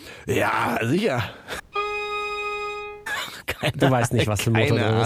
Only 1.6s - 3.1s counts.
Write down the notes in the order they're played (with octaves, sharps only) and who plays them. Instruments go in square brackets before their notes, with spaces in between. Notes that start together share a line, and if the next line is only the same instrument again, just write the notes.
[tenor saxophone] G#4 [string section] D#6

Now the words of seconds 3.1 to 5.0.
Keine, Du weißt nicht, was für ein Motor Keine ist.